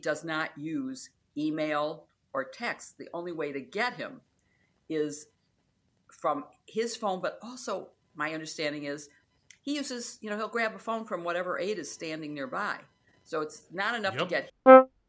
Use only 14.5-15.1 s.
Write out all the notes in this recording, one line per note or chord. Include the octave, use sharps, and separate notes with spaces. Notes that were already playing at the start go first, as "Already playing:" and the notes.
C4